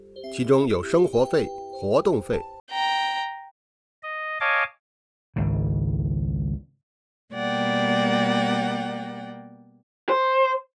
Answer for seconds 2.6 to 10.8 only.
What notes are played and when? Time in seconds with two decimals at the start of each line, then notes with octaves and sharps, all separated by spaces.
2.71 G5 A#5
4.03 D#5
4.40 C#5 D#5 F5 G#5 A5 D6
5.36 G#1 C#2 C#3
7.33 B2 G3 A#3 D5 F#5 G5
10.09 C5